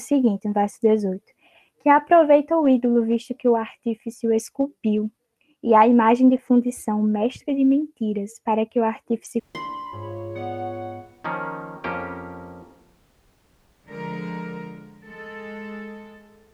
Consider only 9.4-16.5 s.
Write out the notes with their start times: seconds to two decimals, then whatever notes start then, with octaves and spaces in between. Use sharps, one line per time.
9.55 D4 B5 C6
9.92 G#2 F4 C#5
10.35 B3 D5 D#5 F#5
11.24 D#3 F3 A#3 C#4
11.84 F2 A#3 C#4 G4 G5
13.85 D3 F3 G#3 A#4
15.04 G#3 A4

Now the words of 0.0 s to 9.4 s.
seguinte, no verso 18, que aproveita o ídolo, visto que o artífice o esculpiu, e a imagem de fundição, mestre de mentiras, para que o artífice